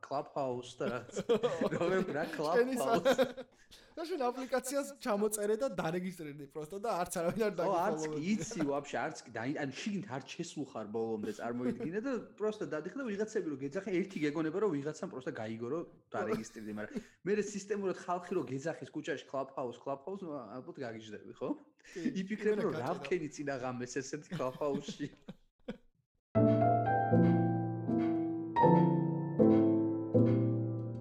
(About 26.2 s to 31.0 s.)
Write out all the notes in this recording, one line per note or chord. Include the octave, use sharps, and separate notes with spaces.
A#2 A3 D4 E5
F5
G5
A#2 F3 C4 E4
E3 A#3 E4
A#5
D3 F3 C4 E4 A5
A2 E3 A3 C4 E4
A#2 G3 C4 E4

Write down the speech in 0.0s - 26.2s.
კლუბ ჰაუს და რაღაც. როგორ რა კლუბ ჰაუს. და შენ აპლიკაციას ჩამოწერე და დარეგისტრირდი პროსტო და არც არავინ არ დაგიფოლოვე. ო არც იცი ვაფშე არც ან შიგნით არ შესულ ხარ ბოლომდე წარმოიდგინე და პროსტო დადიხარ და ვიღაცები რო გეძახე ერთი გეგონება რომ ვიღაცამ პროსტო გაიგო რომ დარეგისტრირდი მაგრამ მე სისტემურად ხალხი რო გეძახის ქუჩაში კლუბ ჰაუს კლუბ ჰაუს ალბათ გაგიჟდები, ხო? იფიქრებ რომ რა ვქენი წინა ღამეს ესეთი ჰაუსში.